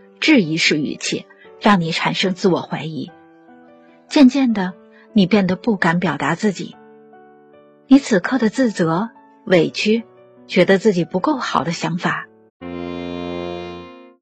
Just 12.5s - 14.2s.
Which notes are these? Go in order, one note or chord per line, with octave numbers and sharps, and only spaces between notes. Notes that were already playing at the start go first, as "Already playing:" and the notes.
F2 A#3 C4 F4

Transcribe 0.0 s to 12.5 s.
质疑式语气，让你产生自我怀疑。渐渐的，你变得不敢表达自己，你此刻的自责、委屈，觉得自己不够好的想法。